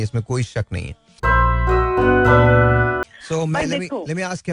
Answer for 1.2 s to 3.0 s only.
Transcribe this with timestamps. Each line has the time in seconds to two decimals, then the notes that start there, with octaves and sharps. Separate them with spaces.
1.23 A#1 C5 E5 B5
1.67 F#4 D#5 E6
1.97 G1 B3 D4 F#5
2.25 C#2 A#2 D4 B4 E5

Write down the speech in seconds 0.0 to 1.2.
हैं इसमें कोई शक नहीं है।